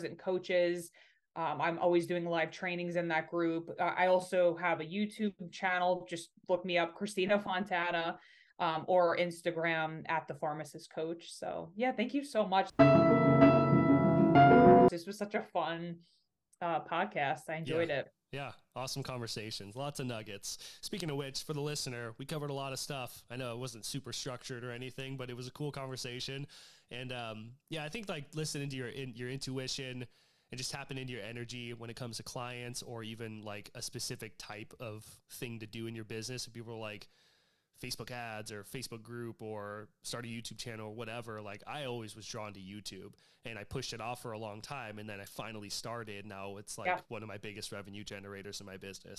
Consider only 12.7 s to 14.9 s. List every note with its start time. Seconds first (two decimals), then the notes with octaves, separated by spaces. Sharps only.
12.79 C#3 E5
12.95 E3
13.10 A#3
13.26 C#3
13.41 C#3 E5
13.57 C#3
13.72 E3
13.89 C#3
14.04 E3
14.19 E3
14.35 C#3 F5
14.50 B3
14.66 F#3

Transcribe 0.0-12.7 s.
and coaches. Um, I'm always doing live trainings in that group. Uh, I also have a YouTube channel. Just look me up, Christina Fontana, um, or Instagram at the Pharmacist Coach. So yeah, thank you so much.